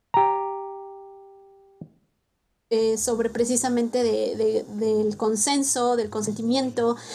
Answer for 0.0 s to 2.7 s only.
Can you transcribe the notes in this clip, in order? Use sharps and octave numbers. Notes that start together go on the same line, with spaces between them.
G4 A#5